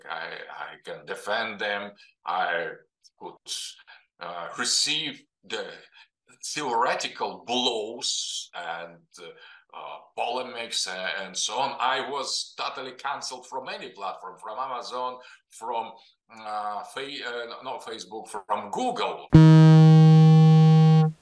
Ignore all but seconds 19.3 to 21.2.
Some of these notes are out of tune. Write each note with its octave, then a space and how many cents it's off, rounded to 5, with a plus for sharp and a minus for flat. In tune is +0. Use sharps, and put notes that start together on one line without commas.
D#3 +30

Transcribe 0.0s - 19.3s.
i, I can defend them i could uh, receive the theoretical blows and uh, uh, polemics and, and, so on, I was totally cancelled from any platform, from Amazon, from uh, fa- uh, not Facebook, from Google,